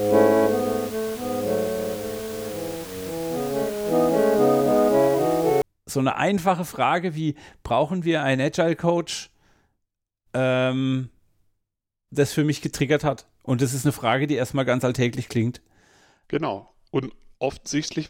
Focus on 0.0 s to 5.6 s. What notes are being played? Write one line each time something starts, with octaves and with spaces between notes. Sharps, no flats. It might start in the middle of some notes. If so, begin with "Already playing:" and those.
Already playing: G#2
A3 C#4 E4
G#2
B3
A3
A3
G#2 B3
F#3 A3
G#2
A3
G#2
E3
F#2
E3
C#3 B3
A3 C#4
G#3
E3
B3 D#4
G#3 A3 C#4
C#3 B3 D#4
G#3 B3 D#4
C#3 C#4 E4
E4
E3 D#4 F#4
C#3 F#4 A4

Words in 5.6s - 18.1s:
so eine einfache Frage wie, brauchen wir einen Agile Coach, ähm, das für mich getriggert hat. Und das ist eine Frage, die erstmal ganz alltäglich klingt. Genau. Und offensichtlich